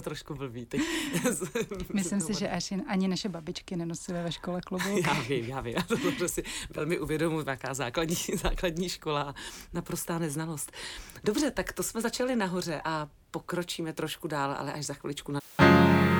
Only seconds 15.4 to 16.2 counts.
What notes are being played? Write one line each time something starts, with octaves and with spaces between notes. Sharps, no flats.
F#2 C#3 F3 G#3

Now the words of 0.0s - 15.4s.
trošku blbý. Teď. Myslím si, že až ani naše babičky nenosily ve škole klobouk. Já vím, já vím. Já to to si velmi uvědomuji, jaká základní, základní škola, naprostá neznalost. Dobře, tak to jsme začali nahoře a pokročíme trošku dál, ale až za chviličku na